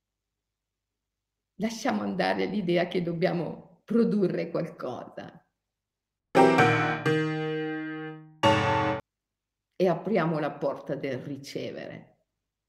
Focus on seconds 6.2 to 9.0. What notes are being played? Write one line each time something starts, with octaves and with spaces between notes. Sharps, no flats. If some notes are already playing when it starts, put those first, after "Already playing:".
E3 F#3 C4 G4 A#4
A#1 D#3 F#5 E6 G6 D7
D#3
F1 G#2 C#5 A5 F7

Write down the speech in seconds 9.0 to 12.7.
e apriamo la porta del ricevere.